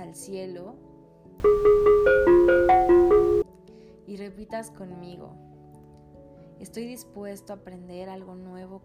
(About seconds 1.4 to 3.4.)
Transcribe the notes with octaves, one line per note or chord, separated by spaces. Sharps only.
G#4
G#4
G#4
C5
F4
C5
F#5
F4
G#4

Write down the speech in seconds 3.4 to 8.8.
y repitas conmigo. Estoy dispuesto a aprender algo nuevo